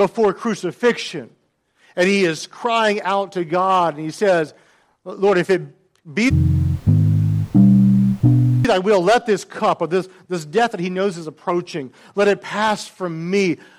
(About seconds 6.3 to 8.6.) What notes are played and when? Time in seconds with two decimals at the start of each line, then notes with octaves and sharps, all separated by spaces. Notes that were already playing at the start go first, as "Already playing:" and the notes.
Already playing: F2 C3 D#3
6.87 G#2 D#3 B3
7.55 B2 G3 D4
8.23 B2 B3 D4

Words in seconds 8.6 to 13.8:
thy will, let this cup or this, this death that he knows is approaching, let it pass from me.